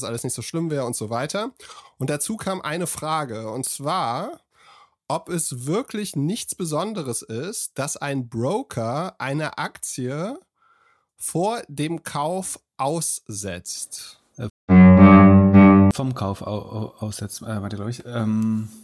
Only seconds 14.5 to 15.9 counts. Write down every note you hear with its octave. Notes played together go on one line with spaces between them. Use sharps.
F#2
G2
G2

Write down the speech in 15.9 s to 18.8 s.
vom Kauf aussetzt, äh, warte, glaube ich. Ähm